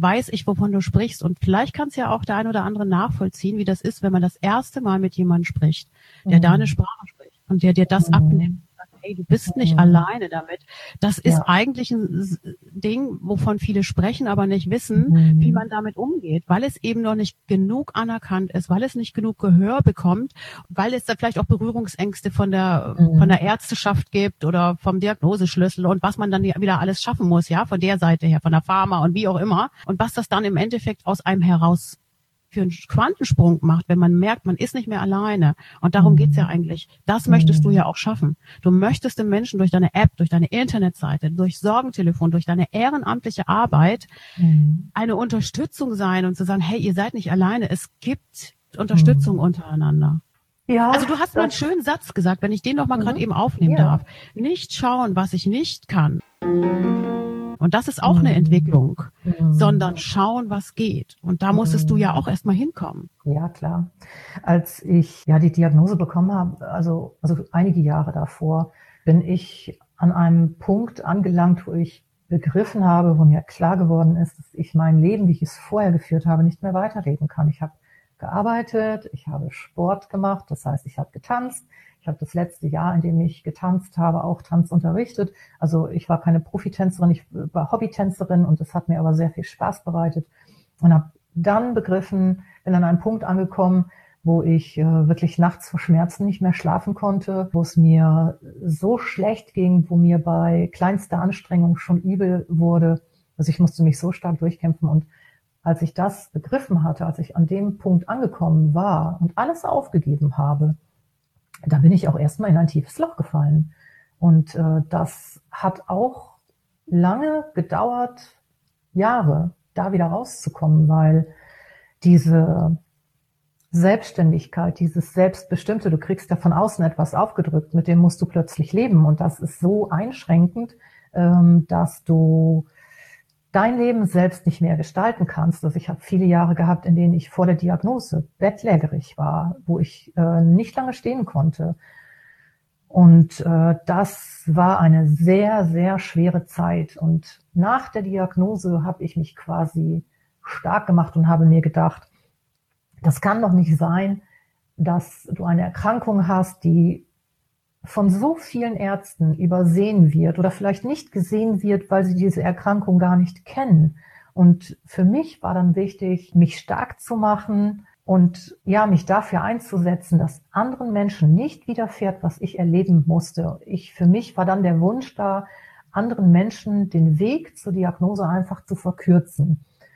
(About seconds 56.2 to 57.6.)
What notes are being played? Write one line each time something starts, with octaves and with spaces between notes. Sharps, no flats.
F3
F#3
A#3
A#3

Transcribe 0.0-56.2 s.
Weiß ich, wovon du sprichst und vielleicht kannst ja auch der ein oder andere nachvollziehen, wie das ist, wenn man das erste Mal mit jemandem spricht, der mhm. da eine Sprache spricht und der dir das mhm. abnimmt ey, du bist nicht mhm. alleine damit. Das ist ja. eigentlich ein Ding, wovon viele sprechen, aber nicht wissen, mhm. wie man damit umgeht, weil es eben noch nicht genug anerkannt ist, weil es nicht genug Gehör bekommt, weil es da vielleicht auch Berührungsängste von der, mhm. von der Ärzteschaft gibt oder vom Diagnoseschlüssel und was man dann wieder alles schaffen muss, ja, von der Seite her, von der Pharma und wie auch immer. Und was das dann im Endeffekt aus einem heraus für einen Quantensprung macht, wenn man merkt, man ist nicht mehr alleine. Und darum mhm. geht's ja eigentlich. Das mhm. möchtest du ja auch schaffen. Du möchtest den Menschen durch deine App, durch deine Internetseite, durch Sorgentelefon, durch deine ehrenamtliche Arbeit mhm. eine Unterstützung sein und zu sagen, hey, ihr seid nicht alleine. Es gibt Unterstützung mhm. untereinander. Ja, also du hast mal einen schönen Satz gesagt, wenn ich den noch mal mhm. gerade eben aufnehmen ja. darf. Nicht schauen, was ich nicht kann.